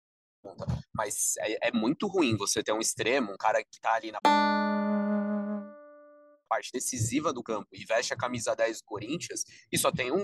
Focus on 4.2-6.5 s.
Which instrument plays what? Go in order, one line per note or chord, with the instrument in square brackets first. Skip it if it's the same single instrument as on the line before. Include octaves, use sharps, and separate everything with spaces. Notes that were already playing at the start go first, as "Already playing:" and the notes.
[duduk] G#3 [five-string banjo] D4